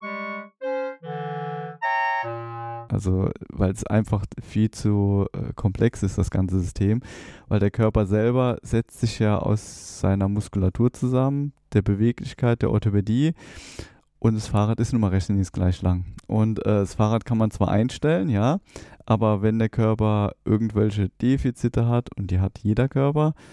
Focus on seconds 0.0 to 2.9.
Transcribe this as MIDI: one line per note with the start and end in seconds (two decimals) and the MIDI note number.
0.02 0.41 55
0.02 0.41 56
0.02 0.41 67
0.02 0.41 85
0.62 0.89 61
0.62 0.89 72
1.03 1.70 50
1.03 1.70 52
1.82 2.23 73
1.82 2.23 76
1.82 2.23 79
1.82 2.23 82
2.24 2.81 46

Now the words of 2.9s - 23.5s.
Also weil es einfach viel zu äh, komplex ist, das ganze System. Weil der Körper selber setzt sich ja aus seiner Muskulatur zusammen, der Beweglichkeit, der Orthopädie. Und das Fahrrad ist nun mal recht nicht gleich lang. Und äh, das Fahrrad kann man zwar einstellen, ja, aber wenn der Körper irgendwelche Defizite hat, und die hat jeder Körper,